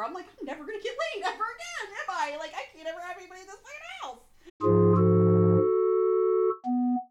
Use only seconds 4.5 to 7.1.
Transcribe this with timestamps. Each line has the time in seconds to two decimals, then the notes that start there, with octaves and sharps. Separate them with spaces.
4.62 G#2 F3 F4 G#4
4.96 F#4 A4
6.66 B3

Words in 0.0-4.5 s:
I'm like, I'm never gonna get laid ever again, am I? Like, I can't ever have anybody in this fucking house.